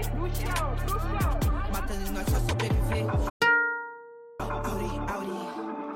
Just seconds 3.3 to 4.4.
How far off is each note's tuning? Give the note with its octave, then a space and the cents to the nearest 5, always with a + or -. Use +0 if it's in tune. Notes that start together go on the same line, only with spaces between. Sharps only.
A#4 +15